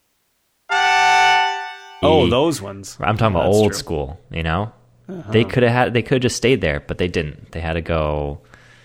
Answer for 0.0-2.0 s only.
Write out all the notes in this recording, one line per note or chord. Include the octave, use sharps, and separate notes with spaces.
G4 F#5 A5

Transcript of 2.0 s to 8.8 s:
Oh, those ones. I'm talking about old true. school. You know, uh-huh. they could have had. They could have just stayed there, but they didn't. They had to go.